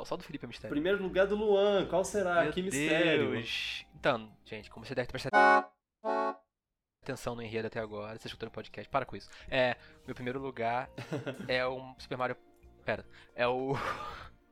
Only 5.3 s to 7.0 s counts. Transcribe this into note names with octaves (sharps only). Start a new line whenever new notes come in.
G#3 C#4 F#4 F#5
A3 C#4 F#4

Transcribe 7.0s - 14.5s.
atenção no enredo até agora, você escutando o podcast, para com isso. É, meu primeiro lugar é um Super Mario Pera. É o.